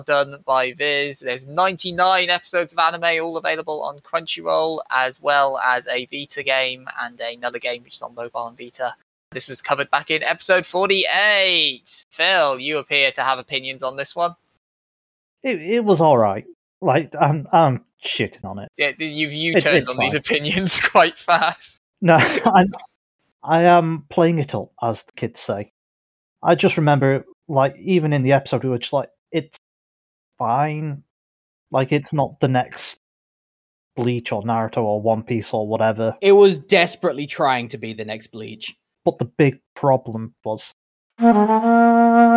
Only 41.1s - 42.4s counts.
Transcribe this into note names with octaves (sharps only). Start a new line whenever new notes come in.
A#3
G#3
A3
A#3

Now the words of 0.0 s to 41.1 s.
done by Viz. There's 99 episodes of anime, all available on Crunchyroll, as well as a Vita game and another game which is on mobile and Vita. This was covered back in episode 48. Phil, you appear to have opinions on this one. It it was all right. Like I'm I'm shitting on it. Yeah, you've you U-turned it's on these opinions quite fast. No, I'm, I am playing it up, as the kids say. I just remember, like, even in the episode, we were just like, it's fine. Like, it's not the next Bleach or Naruto or One Piece or whatever. It was desperately trying to be the next Bleach. But the big problem was,